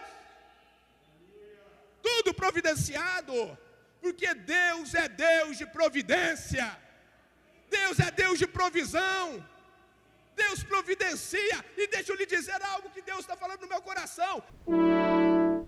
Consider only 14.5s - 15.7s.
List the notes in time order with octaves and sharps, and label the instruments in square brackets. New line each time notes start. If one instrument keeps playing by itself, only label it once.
[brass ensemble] F#3 A3 D4 E4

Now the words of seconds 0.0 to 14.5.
Tudo providenciado, porque Deus é Deus de providência, Deus é Deus de provisão. Deus providencia, e deixa eu lhe dizer algo que Deus está falando no meu coração.